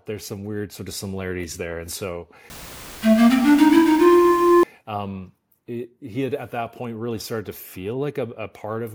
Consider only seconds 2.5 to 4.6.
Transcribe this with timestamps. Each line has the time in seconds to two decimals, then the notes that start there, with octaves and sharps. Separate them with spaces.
3.03 A3
3.17 A#3
3.30 C4
3.44 D4
3.58 D#4
3.72 E4
3.86 D#4
3.99 F4